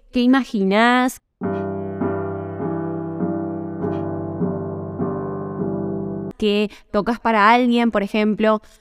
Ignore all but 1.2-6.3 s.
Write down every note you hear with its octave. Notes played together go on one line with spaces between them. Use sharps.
G2 E3 G3
G2 E3 G3
G2 E3 G3
G2 E3 G3
G1 G2 E3 G3
G1 G2 E3 G3
G1 G2 E3 G3
G1 G2 E3 G3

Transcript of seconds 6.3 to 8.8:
¿Qué tocas para alguien, por ejemplo?